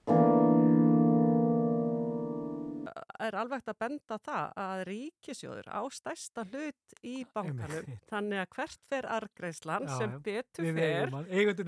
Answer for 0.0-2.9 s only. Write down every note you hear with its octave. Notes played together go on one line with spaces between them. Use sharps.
D3 E3 A#3 B3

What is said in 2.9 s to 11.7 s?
er alveg að benda það að ríkisjóður á stærsta hlut í bankanum. Þannig að hvert fer argreislan Já, sem betur fer.